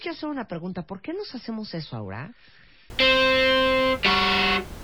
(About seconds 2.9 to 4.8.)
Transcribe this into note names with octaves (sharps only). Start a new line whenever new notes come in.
C4
G3 F#4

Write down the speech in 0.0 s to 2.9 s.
quiero hacer una pregunta. ¿Por qué nos hacemos eso ahora?